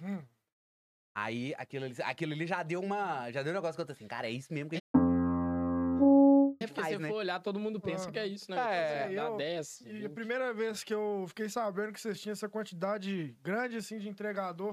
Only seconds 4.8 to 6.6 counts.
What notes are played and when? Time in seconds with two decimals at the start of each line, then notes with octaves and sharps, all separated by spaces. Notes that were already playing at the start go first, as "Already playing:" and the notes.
4.94 F2
6.00 C#4